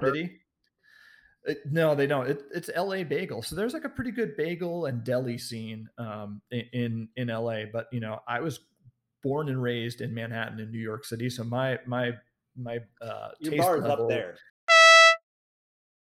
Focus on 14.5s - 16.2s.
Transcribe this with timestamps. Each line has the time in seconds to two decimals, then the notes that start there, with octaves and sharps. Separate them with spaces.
14.70 E5